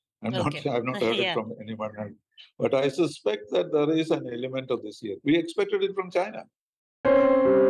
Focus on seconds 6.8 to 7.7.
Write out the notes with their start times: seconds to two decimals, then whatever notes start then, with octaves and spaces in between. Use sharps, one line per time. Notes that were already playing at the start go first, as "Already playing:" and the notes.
7.05 C4 C#4 C5
7.45 G3